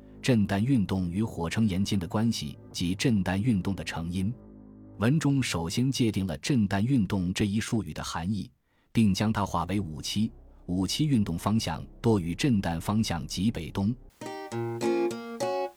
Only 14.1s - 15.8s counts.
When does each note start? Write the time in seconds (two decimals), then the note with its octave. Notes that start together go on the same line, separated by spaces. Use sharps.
14.21 D#4 G4
14.52 A#2
14.81 F3 A#3 C#4 F4
15.11 A#3
15.40 C#4 F#4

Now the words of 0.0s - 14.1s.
震旦运动与火成岩间的关系及震旦运动的成因。文中首先界定了震旦运动这一术语的含义，并将它划为五期。五七运动方向多与震旦方向及北东